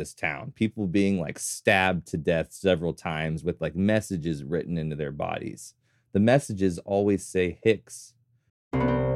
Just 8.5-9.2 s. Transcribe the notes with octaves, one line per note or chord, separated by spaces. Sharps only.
C2 C4
B3
C4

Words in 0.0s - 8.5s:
this town. People being like stabbed to death several times with like messages written into their bodies. The messages always say Hicks,